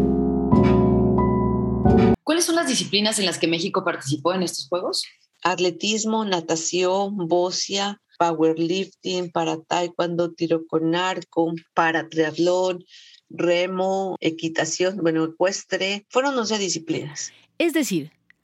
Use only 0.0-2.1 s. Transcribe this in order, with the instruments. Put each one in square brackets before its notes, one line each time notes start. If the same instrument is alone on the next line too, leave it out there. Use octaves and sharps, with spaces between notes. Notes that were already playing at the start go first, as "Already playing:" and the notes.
Already playing: [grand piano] C2 C3 F3 G#3
C#2 B2 F#3 B5
B5
C2 A#2 F#3 A3 F#5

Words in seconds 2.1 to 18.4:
¿Cuáles son las disciplinas en las que México participó en estos Juegos? Atletismo, natación, bocia, powerlifting, para taekwondo, tiro con arco, para triatlón, remo, equitación, bueno, ecuestre. Fueron 11 disciplinas. Es decir,